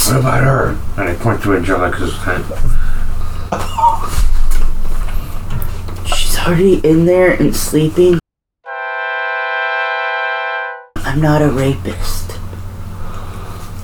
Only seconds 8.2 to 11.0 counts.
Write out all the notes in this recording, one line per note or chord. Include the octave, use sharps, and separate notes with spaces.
B4 C5 E5 G5 A5